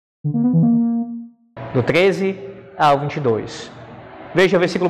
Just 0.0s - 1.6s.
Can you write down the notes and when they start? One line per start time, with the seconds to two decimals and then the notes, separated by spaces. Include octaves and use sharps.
0.24 D3
0.34 A#3
0.44 B3
0.53 E3
0.63 A#3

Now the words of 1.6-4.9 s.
Do 13 ao 22. Veja o versículo